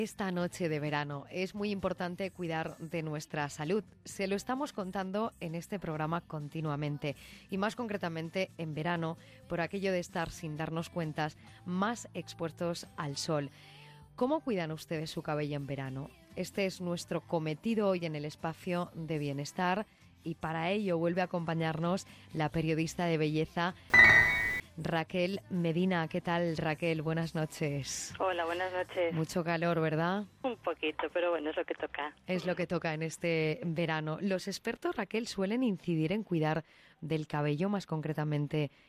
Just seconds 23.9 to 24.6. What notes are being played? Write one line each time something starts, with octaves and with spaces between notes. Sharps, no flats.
B6
A#6
C#7
A#6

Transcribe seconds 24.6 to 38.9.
Raquel Medina. ¿Qué tal, Raquel? Buenas noches. Hola, buenas noches. Mucho calor, ¿verdad? Un poquito, pero bueno, es lo que toca. Es lo que toca en este verano. Los expertos, Raquel, suelen incidir en cuidar del cabello, más concretamente